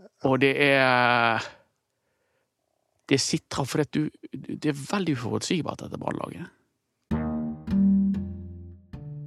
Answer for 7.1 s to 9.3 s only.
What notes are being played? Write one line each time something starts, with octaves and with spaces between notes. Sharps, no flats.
D#2
D#2 G3
F2
D3